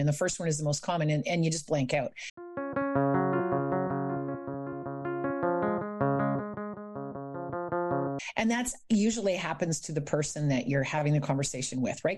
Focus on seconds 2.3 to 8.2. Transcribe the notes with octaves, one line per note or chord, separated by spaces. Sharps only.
F4
C#4
C#4
C#3
F#3
F4
C#3
F#3
C#3
F4
C#4
C#3
F4
C#3
F4
C#4
F3
G#3
G#3
C#3
G#3
G#3
G#3
G#3
C#3
C#3
F3
F3
F3
C#3